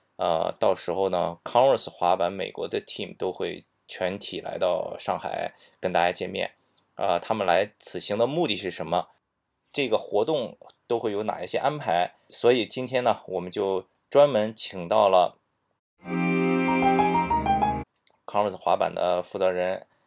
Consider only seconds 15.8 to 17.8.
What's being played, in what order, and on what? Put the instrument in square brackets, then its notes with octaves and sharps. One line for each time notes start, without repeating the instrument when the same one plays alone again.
[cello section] F3 C4 D#4 G4
[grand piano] A#5
G5
G#5
A#5
[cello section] D2 C3 D#3 G#3 [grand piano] A#5
[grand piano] G5
G#5